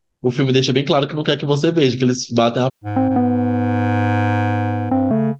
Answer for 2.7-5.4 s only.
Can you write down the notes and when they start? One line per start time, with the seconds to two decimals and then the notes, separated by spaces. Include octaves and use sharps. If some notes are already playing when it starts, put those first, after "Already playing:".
2.84 G#2
2.96 C4
3.10 G#2
3.16 B3
4.91 G2 C4
5.11 C#3 A3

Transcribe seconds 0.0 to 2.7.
o filme deixa bem claro que não quer que você veja, que eles batem a